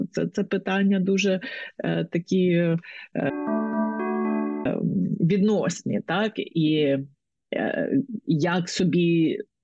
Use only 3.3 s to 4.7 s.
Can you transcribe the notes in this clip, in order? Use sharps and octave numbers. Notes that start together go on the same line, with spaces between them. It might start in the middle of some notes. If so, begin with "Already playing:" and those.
Already playing: D4 F#4
A3
A3
F#4
D4